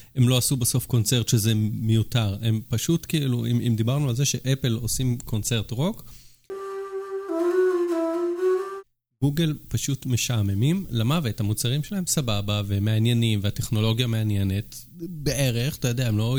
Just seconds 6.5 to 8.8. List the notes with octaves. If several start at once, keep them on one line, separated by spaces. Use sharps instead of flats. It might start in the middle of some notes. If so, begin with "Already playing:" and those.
Already playing: G4
E4
F4
F#4
F4
F4
E4
F4
F#4
G4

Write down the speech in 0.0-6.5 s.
לא עשו בסוף קונצרט שזה מיותר, הם פשוט כאילו, אם, אם דיברנו על זה שאפל עושים קונצרט רוק,